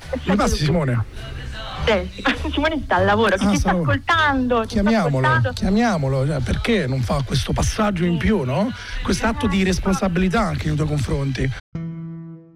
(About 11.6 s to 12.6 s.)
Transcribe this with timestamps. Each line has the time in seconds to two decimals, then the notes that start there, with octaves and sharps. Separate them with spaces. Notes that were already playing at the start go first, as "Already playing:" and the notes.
11.75 E3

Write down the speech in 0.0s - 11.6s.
mi passi Simone? Eh, Simone sta al lavoro, Ah, ti sta ascoltando? Ti sta Chiamiamolo, ascoltando? chiamiamolo, cioè, perché non fa questo passaggio in più, no? Quest'atto di responsabilità anche nei tuoi confronti.